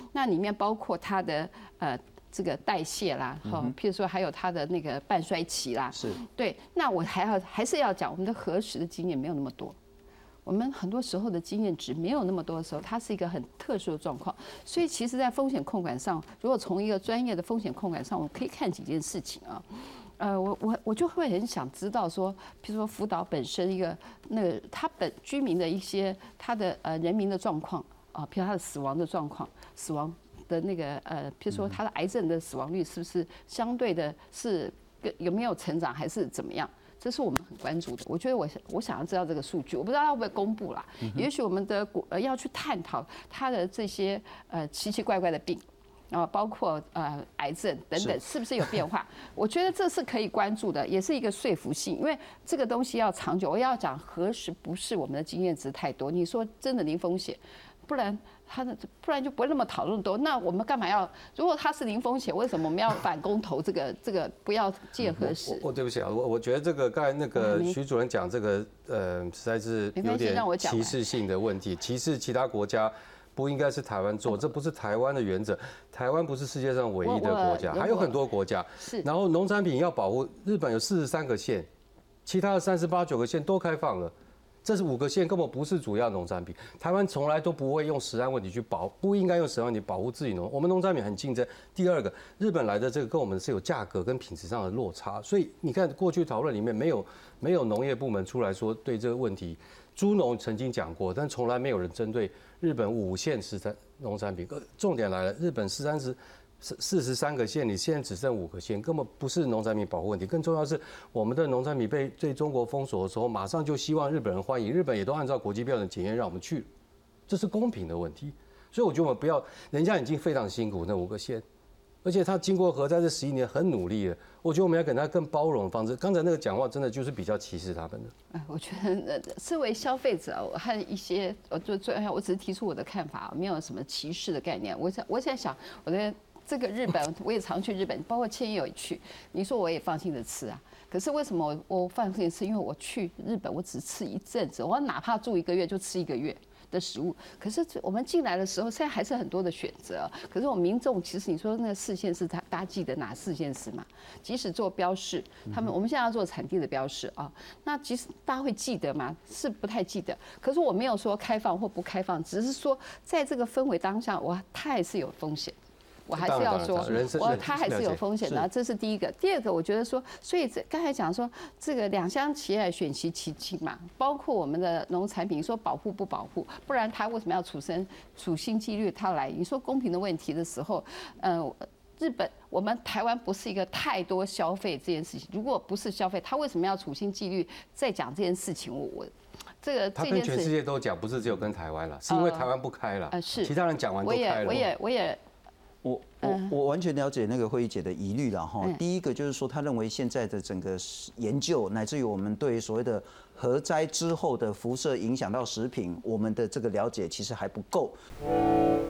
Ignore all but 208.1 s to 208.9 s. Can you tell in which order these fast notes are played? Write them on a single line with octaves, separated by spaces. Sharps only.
D3 A2 E3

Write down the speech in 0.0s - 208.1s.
那里面包括它的呃这个代谢啦，哈，譬如说还有它的那个半衰期啦，是对。那我还要还是要讲，我们的核实的经验没有那么多。我们很多时候的经验值没有那么多的时候，它是一个很特殊的状况。所以，其实，在风险控管上，如果从一个专业的风险控管上，我可以看几件事情啊。呃，我我我就会很想知道说，比如说福岛本身一个那个他本居民的一些他的呃人民的状况啊，譬如他的死亡的状况，死亡的那个呃，譬如说他的癌症的死亡率是不是相对的是有没有成长还是怎么样？这是我们很关注的。我觉得我我想要知道这个数据，我不知道它会不会公布啦。也许我们的国呃要去探讨它的这些呃奇奇怪怪的病啊，包括呃癌症等等，是不是有变化？我觉得这是可以关注的，也是一个说服性，因为这个东西要长久。我要讲何时不是我们的经验值太多？你说真的零风险，不然。他的不然就不会那么讨论多。那我们干嘛要？如果他是零风险，为什么我们要反公投？这个 这个不要借核实。我对不起啊，我我觉得这个刚才那个徐主任讲这个，呃，实在是有点歧视性的问题。歧视其他国家不应该是台湾做，这不是台湾的原则。台湾不是世界上唯一的国家，还有很多国家。是。然后农产品要保护，日本有四十三个县，其他的三十八九个县都开放了。这是五个县根本不是主要农产品，台湾从来都不会用食安问题去保，不应该用食安问题保护自己农。我们农产品很竞争。第二个，日本来的这个跟我们是有价格跟品质上的落差，所以你看过去讨论里面没有没有农业部门出来说对这个问题。猪农曾经讲过，但从来没有人针对日本五县十三农产品。重点来了，日本十三十。四四十三个县，你现在只剩五个县，根本不是农产品保护问题。更重要是，我们的农产品被对中国封锁的时候，马上就希望日本人欢迎，日本也都按照国际标准检验让我们去，这是公平的问题。所以我觉得我们不要，人家已经非常辛苦那五个县，而且他经过核在这十一年很努力了，我觉得我们要给他更包容的方式。刚才那个讲话真的就是比较歧视他们的。哎，我觉得身为消费者，我和一些我就最我只是提出我的看法，没有什么歧视的概念。我在我在想，我在。这个日本 我也常去日本，包括千也有去。你说我也放心的吃啊？可是为什么我我放心的吃？因为我去日本，我只吃一阵子，我哪怕住一个月就吃一个月的食物。可是我们进来的时候，现在还是很多的选择。可是我们民众其实你说那个四线是他大家记得哪四线是嘛？即使做标示，他们我们现在要做产地的标示啊，那即使大家会记得吗？是不太记得。可是我没有说开放或不开放，只是说在这个氛围当下，哇它还是有风险。我还是要说，我它还是有风险的，这是第一个。第二个，我觉得说，所以这刚才讲说，这个两厢企业选其其轻嘛，包括我们的农产品，说保护不保护，不然它为什么要处身处心积虑它来？你说公平的问题的时候，嗯，日本我们台湾不是一个太多消费这件事情，如果不是消费，他为什么要处心积虑在讲这件事情？我我这个他跟全世界都讲，不是只有跟台湾了，是因为台湾不开了，呃是，其他人讲完都开了。我也我也我也。我我我完全了解那个会议姐的疑虑了哈。第一个就是说，他认为现在的整个研究，乃至于我们对所谓的核灾之后的辐射影响到食品，我们的这个了解其实还不够，